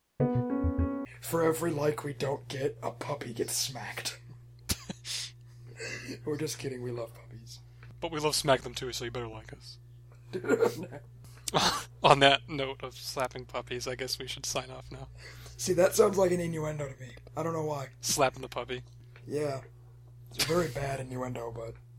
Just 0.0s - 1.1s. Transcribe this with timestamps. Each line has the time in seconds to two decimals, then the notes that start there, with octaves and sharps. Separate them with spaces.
0.20 C#3 B3
0.35 B2
0.50 C#4
0.64 E2
0.78 E2 C#4